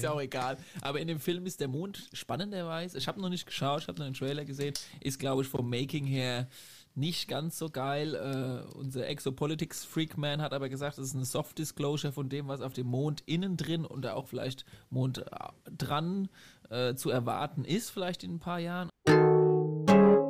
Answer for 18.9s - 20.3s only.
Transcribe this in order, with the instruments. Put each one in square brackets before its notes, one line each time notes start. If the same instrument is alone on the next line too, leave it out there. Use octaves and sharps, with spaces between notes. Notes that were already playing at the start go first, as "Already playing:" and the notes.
[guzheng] D#3 A4 C6 [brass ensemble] F#4
[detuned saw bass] G3 [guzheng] C#4 C5 E5 [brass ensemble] G#4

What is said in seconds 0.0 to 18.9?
ja auch egal. Aber in dem Film ist der Mond spannenderweise, ich habe noch nicht geschaut, ich habe nur den Trailer gesehen, ist glaube ich vom Making her nicht ganz so geil. Äh, unser Exopolitics Freakman hat aber gesagt, das ist eine Soft Disclosure von dem, was auf dem Mond innen drin und da auch vielleicht Mond äh, dran äh, zu erwarten ist, vielleicht in ein paar Jahren.